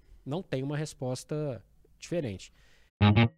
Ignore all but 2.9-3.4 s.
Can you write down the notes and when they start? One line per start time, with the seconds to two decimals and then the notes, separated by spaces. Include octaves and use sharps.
3.02 G#2
3.16 A#2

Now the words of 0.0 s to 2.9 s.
Não tem uma resposta diferente,